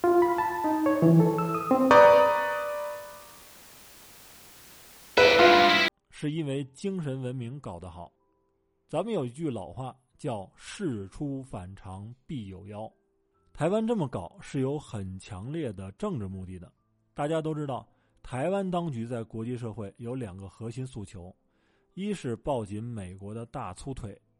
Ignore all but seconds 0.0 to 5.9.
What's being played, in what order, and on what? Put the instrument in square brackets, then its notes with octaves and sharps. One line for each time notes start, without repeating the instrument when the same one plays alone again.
[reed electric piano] F4
B5
A5
D#4
C#5
E3
A4
E6
D#6
C4
[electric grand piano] B4 D5 A#5 C#6 D#6 G6
[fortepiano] B4 [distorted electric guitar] D5 E5
[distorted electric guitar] G2 G#3 [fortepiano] F4
[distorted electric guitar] E4 E5